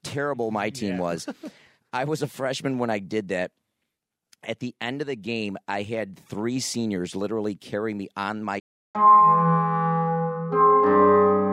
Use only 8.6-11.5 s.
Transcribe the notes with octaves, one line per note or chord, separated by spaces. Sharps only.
G#3
E3
C4 G#4
G2 G3